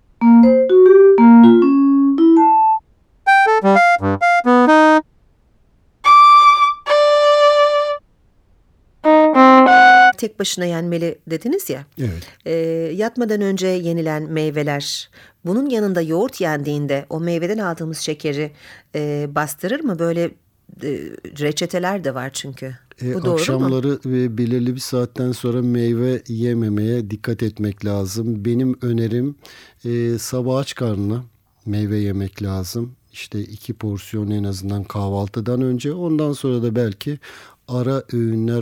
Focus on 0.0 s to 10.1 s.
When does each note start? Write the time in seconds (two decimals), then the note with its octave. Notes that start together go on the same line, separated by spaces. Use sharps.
0.21 A#3
0.43 C5
0.70 F#4
0.86 G4
1.18 A#3
1.44 F4
1.62 C#4
2.18 E4
2.37 A5
3.27 G5
3.47 A4
3.64 G3
3.76 F5
4.01 G2
4.22 F5
4.46 B3
4.68 D#4
6.05 D6
6.87 D5
9.05 D#4
9.35 C4
9.68 F#5